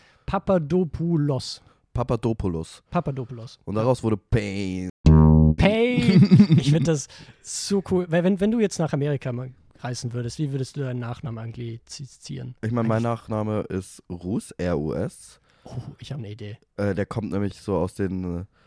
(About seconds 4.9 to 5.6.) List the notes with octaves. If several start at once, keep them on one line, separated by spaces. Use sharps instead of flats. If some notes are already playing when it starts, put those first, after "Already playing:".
D#2